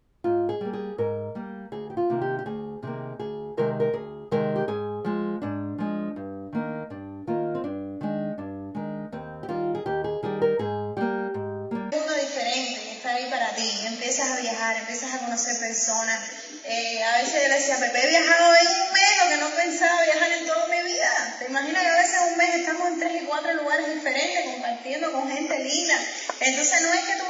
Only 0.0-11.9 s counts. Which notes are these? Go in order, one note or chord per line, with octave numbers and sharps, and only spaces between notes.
G#2 F4
G#4
G3 A#3
G#4
G#2 A#4
G3 A#3
D2 G#4
G4
F4
C3 D#3 A#3
G4
G4
D2 G#4
C3 D#3 A#3 G#4
D2 G#4
C3 D#3 G#3 A#4
A#4
D2 G#4
C3 D#3 G#3 A#4
G4
G#2 G#4
F3 G#3
G#2 D4
F3 G#3
G2
D#3 A#3
G2 D4
D#3 A#3 F4
C4
G2 D4
D#3 G#3
G2 D4
D#3 G#3
D#2 C4
G4
D#3 G3 F4
G#4
D#2 G4
G#4
D#3 G3 G#4
A#4
G#2 G#4
G3 A#3 G4
G#2
G3 A#3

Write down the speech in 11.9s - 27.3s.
mundo diferente está ahí para ti, empiezas a viajar, empiezas a conocer personas. Eh, a veces yo le decía, Pepe, he viajado en un mes, lo que no pensaba viajar en toda mi vida. ¿Te imaginas que a veces un mes estamos en tres y cuatro lugares diferentes, compartiendo con gente linda? Entonces no es que tú